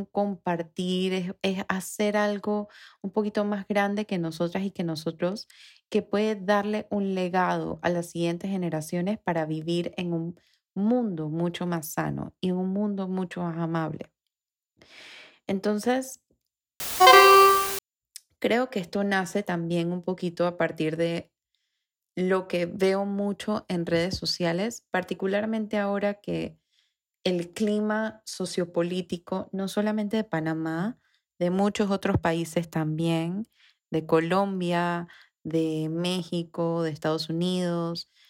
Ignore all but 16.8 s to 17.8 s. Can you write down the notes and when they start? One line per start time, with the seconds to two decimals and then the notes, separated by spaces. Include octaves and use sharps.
17.00 F#4
17.06 C5
17.13 G4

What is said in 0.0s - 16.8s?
compartir, es, es, hacer algo un poquito más grande que nosotras y que nosotros, que puede darle un legado a las siguientes generaciones para vivir en un mundo mucho más sano y un mundo mucho más amable. Entonces,